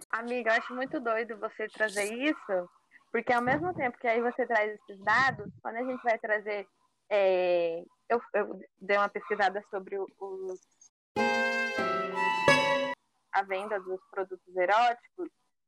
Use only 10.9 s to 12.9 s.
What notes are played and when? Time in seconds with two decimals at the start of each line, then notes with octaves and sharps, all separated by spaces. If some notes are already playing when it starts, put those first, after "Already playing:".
11.16 A#3 G#4 C5
11.78 F#3 G4 E5
12.15 A5 B5
12.48 C4 C#5